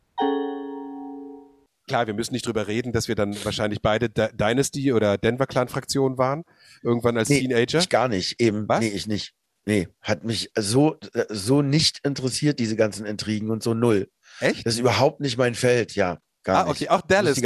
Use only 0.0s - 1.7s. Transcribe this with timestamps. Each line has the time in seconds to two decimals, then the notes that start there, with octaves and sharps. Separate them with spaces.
0.18 C#4 G#4 A4 F#5 G5 A#5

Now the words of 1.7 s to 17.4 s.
Klar, wir müssen nicht drüber reden, dass wir dann wahrscheinlich beide D Dynasty oder Denver Clan Fraktion waren, irgendwann als Nee, Teenager. Ich gar nicht. Eben. Was? Nee, ich nicht. Nee, hat mich so, so nicht interessiert, diese ganzen Intrigen und so null. Echt? Das ist überhaupt nicht mein Feld, ja. Gar Ah, nicht. okay, auch Dallas nicht?